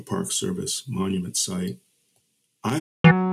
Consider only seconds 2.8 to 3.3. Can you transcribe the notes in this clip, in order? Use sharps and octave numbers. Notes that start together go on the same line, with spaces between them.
E3 F#3